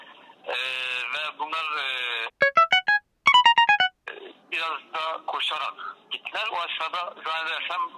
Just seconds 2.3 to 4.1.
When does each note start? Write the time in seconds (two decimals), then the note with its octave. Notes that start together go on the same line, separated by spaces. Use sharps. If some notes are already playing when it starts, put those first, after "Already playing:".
2.42 C#5
2.57 E5
2.72 F#5
2.88 G#5
3.27 C#6
3.34 B5
3.46 A#5
3.58 A#5
3.69 G#5
3.80 F#5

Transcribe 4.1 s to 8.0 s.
biraz da koşarak gittiler. O aşağıda zannedersem